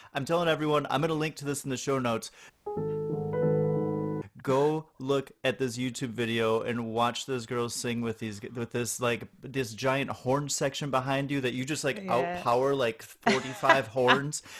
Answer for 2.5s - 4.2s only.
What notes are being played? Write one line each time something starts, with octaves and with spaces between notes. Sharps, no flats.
G#4
G#1 A4
G#2 D#3
B4
G#1 A4
G#2 D#3